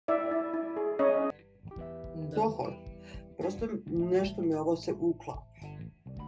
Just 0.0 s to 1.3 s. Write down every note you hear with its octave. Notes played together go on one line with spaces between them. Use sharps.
E4 D5 E5
E4
E4
G#4
C#4 C#5 D#5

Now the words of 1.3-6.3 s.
Da. To hoće. Prosto nešto mi ovo se uklapa.